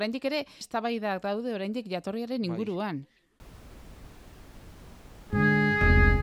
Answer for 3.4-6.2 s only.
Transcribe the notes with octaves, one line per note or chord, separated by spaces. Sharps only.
G#2 D3 G#4
E1 C2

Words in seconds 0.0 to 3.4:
oraindik ere, eztabaidak daude oraindik jatorriaren Bai.